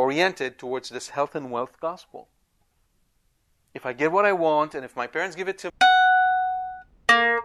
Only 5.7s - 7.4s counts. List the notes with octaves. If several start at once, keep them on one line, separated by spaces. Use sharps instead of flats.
F#5
A#3